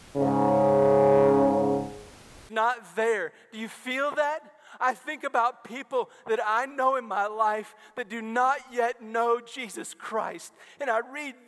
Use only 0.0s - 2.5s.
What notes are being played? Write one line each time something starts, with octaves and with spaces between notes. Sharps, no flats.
G#2 C#3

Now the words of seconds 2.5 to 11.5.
not there. Do you feel that? I think about people that I know in my life that do not yet know Jesus Christ. And I read